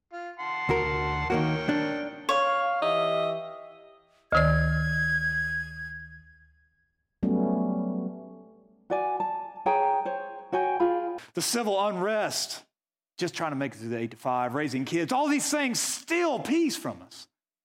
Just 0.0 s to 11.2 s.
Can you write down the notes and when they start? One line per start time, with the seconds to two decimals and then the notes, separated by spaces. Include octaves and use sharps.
0.13 F4
0.39 F#5 A5 C6
0.69 D2 F#4 A#4
1.30 D#3 A#3 F#4 A#4 C#5 G5
1.69 D4
2.29 C#5 F5
2.82 E3 G4 D#5 E5
4.32 D2 D#3 D5 G#6
7.23 F#3 G3 A3 B3 C#4
8.90 F#4 D5 G#5
9.20 A5
9.66 G#4 C#5 G5 A#5
10.05 C5 C#5
10.52 F#4 C#5 G5 G#5
10.80 F4 G#4 B5